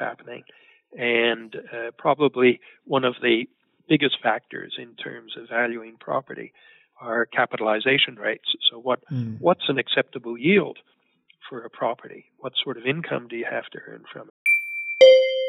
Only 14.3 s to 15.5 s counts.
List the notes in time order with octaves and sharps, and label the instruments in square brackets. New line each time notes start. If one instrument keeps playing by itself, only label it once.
[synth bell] D7
C5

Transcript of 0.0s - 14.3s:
happening, and uh, probably one of the biggest factors in terms of valuing property are capitalization rates. So what mm. what's an acceptable yield for a property? What sort of income do you have to earn from